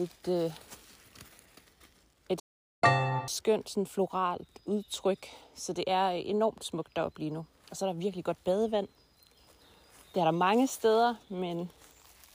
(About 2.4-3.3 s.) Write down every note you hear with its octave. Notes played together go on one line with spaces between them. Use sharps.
C3 F5 A5 D6 A#6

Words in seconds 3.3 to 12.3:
skønt sådan floralt udtryk. Så det er øh, enormt smukt deroppe lige nu. Og så er der virkelig godt badevand. Det er der mange steder, men